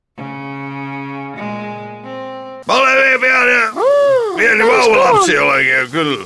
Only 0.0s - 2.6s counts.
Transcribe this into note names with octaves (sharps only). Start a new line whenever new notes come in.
C#3
A#2 G#3
C4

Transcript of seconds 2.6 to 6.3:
Mä olen vielä pieni, pieni vauvalapsi olenkin, kyllä.